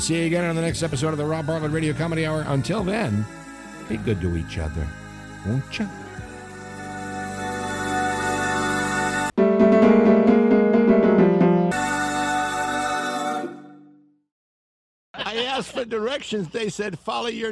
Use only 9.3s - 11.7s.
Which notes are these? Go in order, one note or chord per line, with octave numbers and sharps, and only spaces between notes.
G3 A3
G3 A3
A3
G#3 A#3
G3 A3
G#3 A#3
G#3 A#3
G#3 A#3
G3 A3
F#3 G#3
F3 G3
F3 G3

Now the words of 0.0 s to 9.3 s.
see you again on the next episode of the Rob Bartlett Radio Comedy Hour. Until then, be good to each other, won't you?